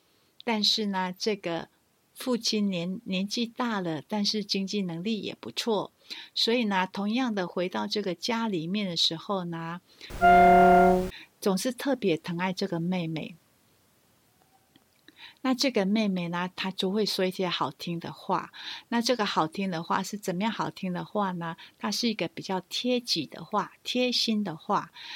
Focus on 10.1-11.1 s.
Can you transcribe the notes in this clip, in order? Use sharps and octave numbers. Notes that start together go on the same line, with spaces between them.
F#3 F5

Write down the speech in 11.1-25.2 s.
总是特别疼爱这个妹妹。那这个妹妹呢，她就会说一些好听的话。那这个好听的话是怎么样好听的话呢？它是一个比较贴己的话，贴心的话。